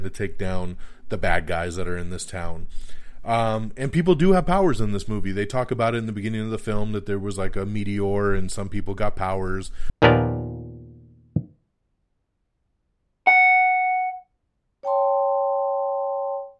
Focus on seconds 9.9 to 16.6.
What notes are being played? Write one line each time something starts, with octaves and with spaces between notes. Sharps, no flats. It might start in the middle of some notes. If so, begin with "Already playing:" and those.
D#2 A#2 F3 B3 A#4 D5
F#5
C#5 G5 A5 C6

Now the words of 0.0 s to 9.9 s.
to take down the bad guys that are in this town. Um, and people do have powers in this movie. They talk about it in the beginning of the film that there was like a meteor and some people got powers.